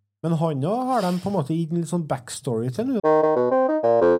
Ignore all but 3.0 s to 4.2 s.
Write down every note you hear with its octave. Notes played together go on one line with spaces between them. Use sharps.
D#3
D#3
B2
C4
D#4
A#2
F2